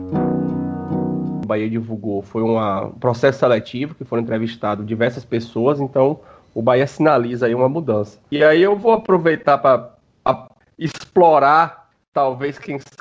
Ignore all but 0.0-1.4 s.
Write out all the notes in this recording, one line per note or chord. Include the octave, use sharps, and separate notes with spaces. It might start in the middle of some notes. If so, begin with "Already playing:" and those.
Already playing: F#2
D#3 F#3 B3
F#2
D#3 F#3 B3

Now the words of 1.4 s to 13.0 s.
Bahia divulgou, foi uma, um processo seletivo, que foram entrevistados diversas pessoas, então o Bahia sinaliza aí uma mudança. E aí eu vou aproveitar para explorar, talvez, quem